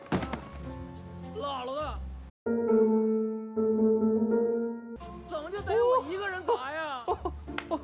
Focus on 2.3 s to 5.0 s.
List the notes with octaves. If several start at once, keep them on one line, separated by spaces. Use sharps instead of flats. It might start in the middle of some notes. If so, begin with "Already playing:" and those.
A#3 A#4
A3 A4
A3 A4
A3 A4
A3 A4
A#3 A#4
A#3 A#4